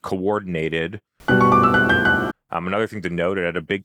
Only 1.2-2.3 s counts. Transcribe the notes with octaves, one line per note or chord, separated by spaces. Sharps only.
B2 G3 F#6
C#6
D6
E6
F#6
G6
F#6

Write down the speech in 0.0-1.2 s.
coordinated.